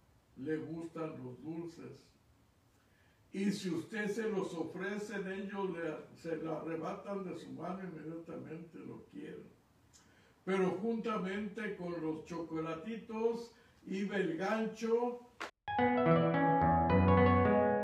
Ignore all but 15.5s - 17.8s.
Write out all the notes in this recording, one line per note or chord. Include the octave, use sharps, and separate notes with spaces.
G#5
B3 F#5
E5
E3
E5
D5
C#4
E2
F#2 B4
C#5
B3
C#5
G#3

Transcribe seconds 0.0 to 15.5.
les gustan los dulces. Y si usted se los ofrece, ellos se lo arrebatan de su mano inmediatamente lo quieren. Pero juntamente con los chocolatitos iba el gancho